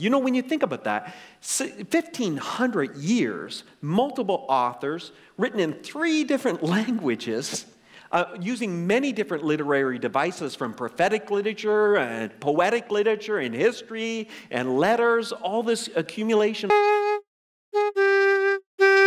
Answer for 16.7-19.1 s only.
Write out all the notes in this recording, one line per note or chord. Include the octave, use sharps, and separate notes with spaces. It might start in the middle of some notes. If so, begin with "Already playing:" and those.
Already playing: G#4
G#4
G4
G4